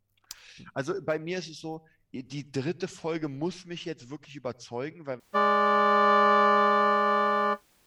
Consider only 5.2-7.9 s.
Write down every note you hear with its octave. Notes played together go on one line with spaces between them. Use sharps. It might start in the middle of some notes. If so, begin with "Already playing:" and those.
G#3 D5